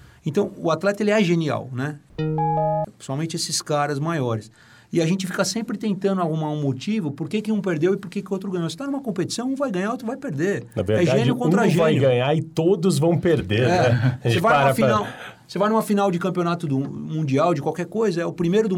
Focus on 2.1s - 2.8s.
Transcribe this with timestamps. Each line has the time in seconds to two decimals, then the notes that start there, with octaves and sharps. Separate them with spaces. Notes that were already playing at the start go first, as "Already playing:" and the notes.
2.18 D#3 A#4
2.38 G#5
2.57 D#5